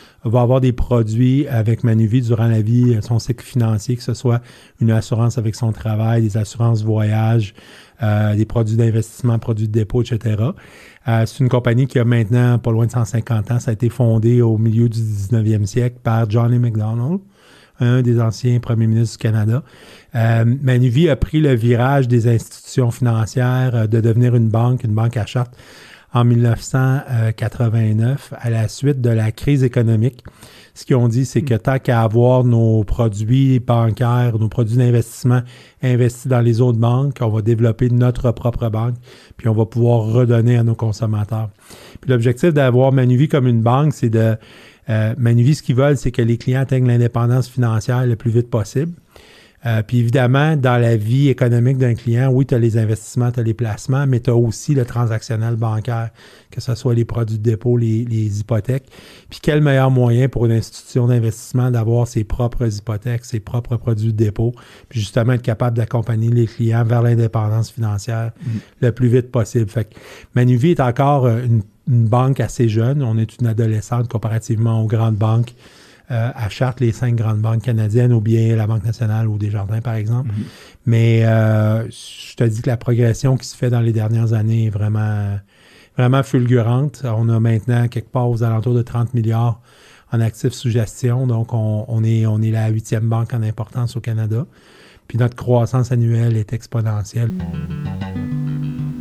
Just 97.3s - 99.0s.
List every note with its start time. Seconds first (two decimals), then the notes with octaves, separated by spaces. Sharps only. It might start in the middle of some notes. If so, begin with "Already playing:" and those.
Already playing: F#3
97.39 E2
97.53 D3
97.70 D3
97.85 F#2
98.01 F#2
98.15 D3 B3
98.31 D3
98.46 D2
98.62 D2
98.78 D3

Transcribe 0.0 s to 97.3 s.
va avoir des produits avec Manuvie durant la vie, son cycle financier, que ce soit une assurance avec son travail, des assurances voyage, euh, des produits d'investissement, produits de dépôt, etc. Euh, c'est une compagnie qui a maintenant pas loin de 150 ans. Ça a été fondé au milieu du 19e siècle par Johnny McDonald un des anciens premiers ministres du Canada. Euh, Manuvie a pris le virage des institutions financières euh, de devenir une banque, une banque à charte en 1989 à la suite de la crise économique. Ce qu'ils ont dit, c'est que tant qu'à avoir nos produits bancaires, nos produits d'investissement investis dans les autres banques, on va développer notre propre banque, puis on va pouvoir redonner à nos consommateurs. Puis l'objectif d'avoir Manuvie comme une banque, c'est de... Euh, Manuvie, ce qu'ils veulent, c'est que les clients atteignent l'indépendance financière le plus vite possible. Euh, puis évidemment, dans la vie économique d'un client, oui, tu as les investissements, tu as les placements, mais tu as aussi le transactionnel bancaire, que ce soit les produits de dépôt, les, hypothèques. Puis quel meilleur moyen pour une institution d'investissement d'avoir ses propres hypothèques, ses propres produits de dépôt, puis justement être capable d'accompagner les clients vers l'indépendance financière mm. le plus vite possible. Fait que Manuvie est encore euh, une, une banque assez jeune. On est une adolescente comparativement aux grandes banques euh, à Chartres les cinq grandes banques canadiennes ou bien la Banque nationale ou Desjardins, par exemple. Mhm. Mais euh, je te dis que la progression qui se fait dans les dernières années est vraiment, vraiment fulgurante. On a maintenant quelque part aux alentours de 30 milliards en actifs sous gestion. Donc, on, est, on est la huitième banque en importance au Canada. Puis notre croissance annuelle est exponentielle.